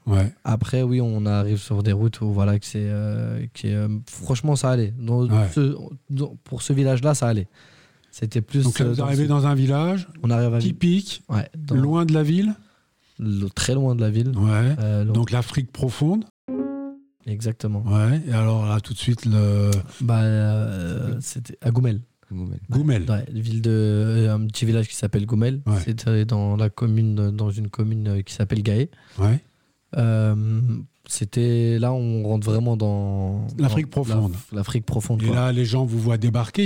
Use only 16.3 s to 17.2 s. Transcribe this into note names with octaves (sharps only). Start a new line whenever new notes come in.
C4
G#4
C#4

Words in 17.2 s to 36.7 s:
exactement. Ouais. Et alors là, tout de suite, le Bah, euh, c'était à Goumel. Goumel. Goumel. Ouais, ville de, euh, un petit village qui s'appelle Goumel. Ouais. C'était dans la commune, dans une commune qui s'appelle Gaé. Ouais. Euh, c'était là, on rentre vraiment dans L'Afrique profonde. la- L'Afrique profonde. Et quoi. là, les gens vous voient débarquer.